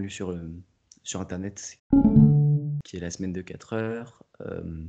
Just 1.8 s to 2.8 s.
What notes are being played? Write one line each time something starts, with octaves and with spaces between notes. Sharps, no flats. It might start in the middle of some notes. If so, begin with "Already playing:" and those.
C#4
A3
D3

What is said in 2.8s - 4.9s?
qui est La semaine de 4 heures.